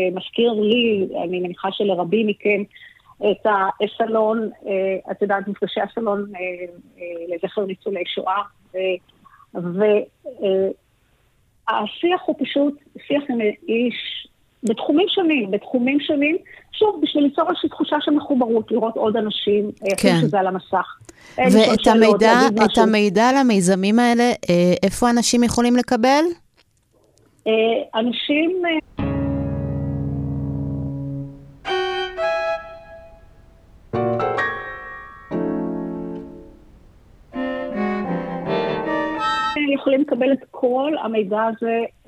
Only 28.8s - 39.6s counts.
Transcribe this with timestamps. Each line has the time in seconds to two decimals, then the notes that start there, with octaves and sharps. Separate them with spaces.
28.99 D#2 G#2 C#3 C#4
31.65 F#4 G5
32.17 E5 G#5
33.93 A#2 F#4 D5
34.19 G#4 A#4 C5 F#5 G5 E6
34.37 C#6 D6 G6 G#6 A#6
35.31 F3 A3 C#4 D#4
37.33 C4 D4 F4
37.73 G#3 F#4
38.06 G2 F3 C4
38.44 A2 D#3 G3 A3 A#3
38.84 D#4 D5
39.18 A5 E6 G6 A#6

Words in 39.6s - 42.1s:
יכולים לקבל את כל המידע הזה